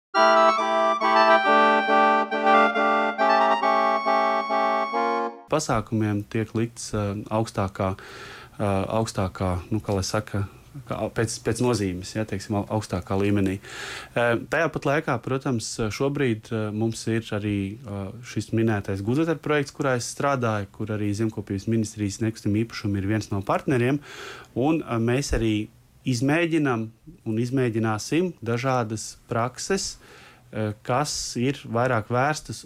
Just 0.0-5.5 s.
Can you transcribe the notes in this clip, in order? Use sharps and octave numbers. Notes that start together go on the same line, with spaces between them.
A3 E4 G4 F6
E6
C#6
A3 E4 G4 D6
A3 E4 G4 C#6
A5
G5
A3 D4 G4
A3 D4 G4
A3 D4 G4 G5
G5
F5
A3 D4 G4 F5
A3 C#4 G4 G5
A5
A#5
A#5
A3 C#4 G4 C#6
A3 C#4 G4
A3 C#4 G4
A#3 C#4 F4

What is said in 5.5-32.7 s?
pasākumiem tiek likts augstākā augstākā, nu, kā lai saka, pēc, pēc nozīmes, ja teiksim, augstākā līmenī. Tajā pat laikā, protams, šobrīd mums ir arī šis minētais Gudzeter projekts, kurā es strādāju, kur arī Zemkopības ministrijas nekustamā īpašuma ir viens no partneriem. Mēs arī izmēģinām un izmēģināsim dažādas prakses, kas ir vairāk vērstas